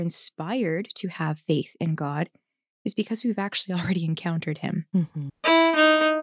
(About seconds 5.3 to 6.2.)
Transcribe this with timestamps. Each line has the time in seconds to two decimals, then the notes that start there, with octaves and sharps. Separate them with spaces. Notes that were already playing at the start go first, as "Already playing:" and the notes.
5.44 E4
5.75 D#4